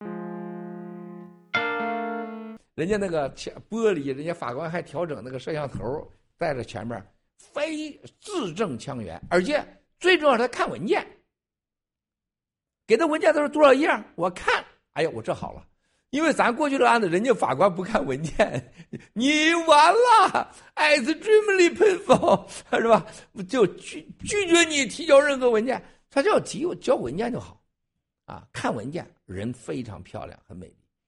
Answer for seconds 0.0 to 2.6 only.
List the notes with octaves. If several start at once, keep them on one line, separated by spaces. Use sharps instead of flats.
F3 G#3
A#3 D4 F5 A5 D6
A3